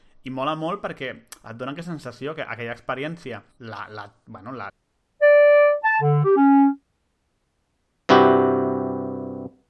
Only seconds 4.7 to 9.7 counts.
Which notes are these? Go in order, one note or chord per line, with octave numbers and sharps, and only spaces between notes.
D5
A5
D3
G4
C#4
G2 C3 E4 F#4 G4